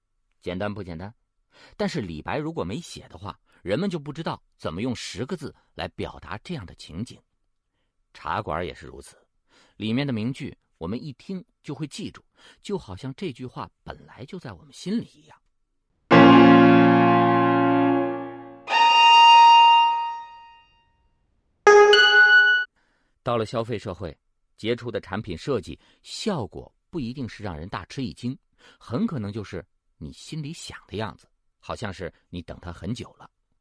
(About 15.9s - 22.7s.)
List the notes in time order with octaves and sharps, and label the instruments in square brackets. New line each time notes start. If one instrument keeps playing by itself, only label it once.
[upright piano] A#2 F3 C#4 F4
[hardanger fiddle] A#5 D#6
[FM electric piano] G#4
F#6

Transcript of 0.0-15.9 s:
简单不简单？但是李白如果没写的话，人们就不知道怎么用十个字来表达这样的情景。茶馆也是如此，里面的名句。我们一听就会记住，就好像这句话本来就在我们心里一样。